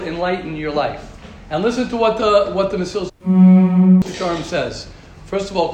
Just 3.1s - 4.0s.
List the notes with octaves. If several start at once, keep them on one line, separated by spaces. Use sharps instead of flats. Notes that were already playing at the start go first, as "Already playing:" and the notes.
F#3